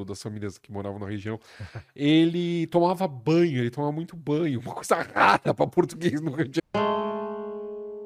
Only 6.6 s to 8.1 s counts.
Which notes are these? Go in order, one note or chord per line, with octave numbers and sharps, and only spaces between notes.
G#3 A3